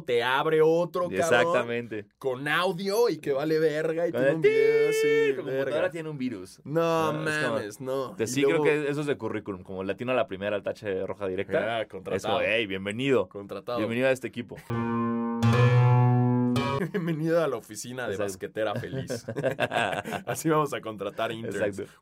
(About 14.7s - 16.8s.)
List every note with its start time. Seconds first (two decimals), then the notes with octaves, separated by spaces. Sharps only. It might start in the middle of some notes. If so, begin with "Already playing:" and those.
Already playing: A#2
15.43 A#2
15.53 B2
16.56 C#3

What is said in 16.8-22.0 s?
Bienvenido a la oficina de Exacto. basquetera feliz. Así vamos a contratar interns Exacto.